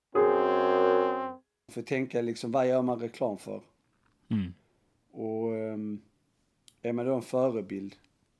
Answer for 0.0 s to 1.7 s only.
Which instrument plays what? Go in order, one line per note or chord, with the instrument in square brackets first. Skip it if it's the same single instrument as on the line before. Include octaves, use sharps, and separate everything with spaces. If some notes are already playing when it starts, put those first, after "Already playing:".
[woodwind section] F#2 [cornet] C4 [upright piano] G#4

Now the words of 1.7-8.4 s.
får tänka liksom, vad gör man reklam för? Mm. Och um, är man då en förebild